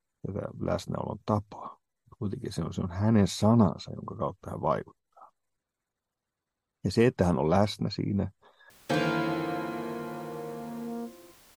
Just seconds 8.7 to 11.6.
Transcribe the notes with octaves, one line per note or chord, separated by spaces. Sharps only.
G1 D#2 E3 A#3 C4 E4 F4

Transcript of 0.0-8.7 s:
tätä läsnäolon tapaa. Kuitenkin se on, se on hänen sanansa, jonka kautta hän vaikuttaa. Ja se, että hän on läsnä siinä,